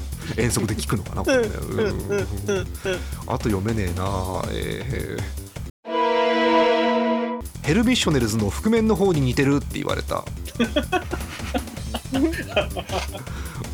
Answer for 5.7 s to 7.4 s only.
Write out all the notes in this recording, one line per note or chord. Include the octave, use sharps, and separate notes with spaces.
A#3 E4 B4